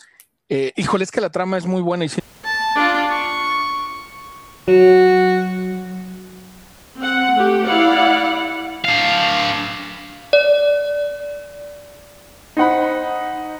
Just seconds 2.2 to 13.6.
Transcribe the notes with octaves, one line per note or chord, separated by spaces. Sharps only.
A5
D4 F4
C#6
F#3 F#4
C4 F#5
A3 G4
E4 D5 F5 F#5
D4 F5
D5
D#4 C5 F#5 B5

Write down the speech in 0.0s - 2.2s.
Eh, híjole, es que la trama es muy buena y si